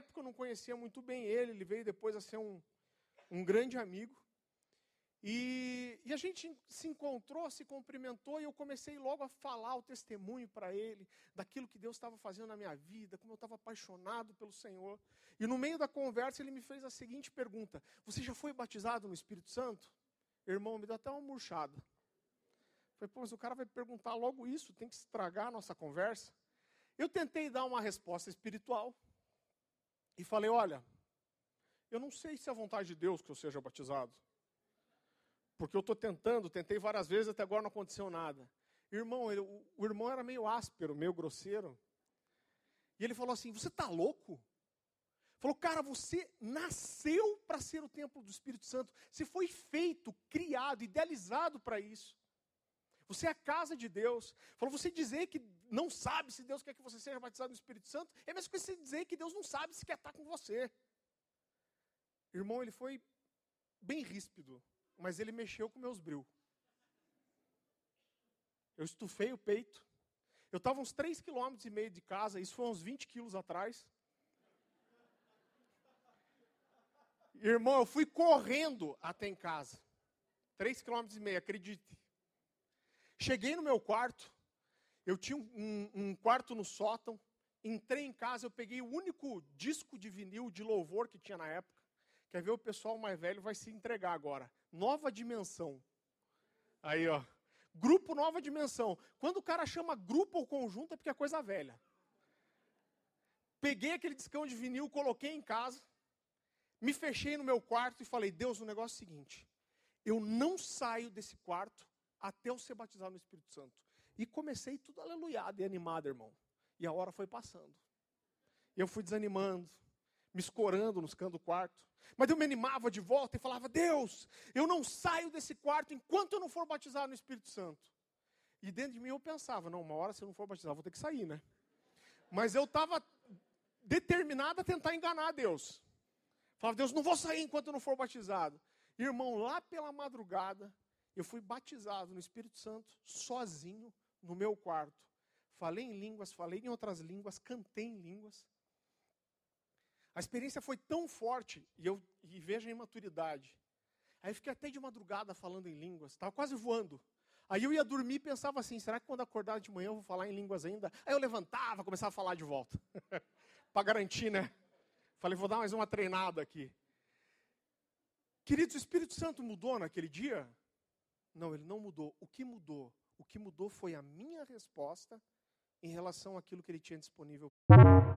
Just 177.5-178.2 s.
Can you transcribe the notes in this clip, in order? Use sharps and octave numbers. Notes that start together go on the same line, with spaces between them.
G#2
B2
F#2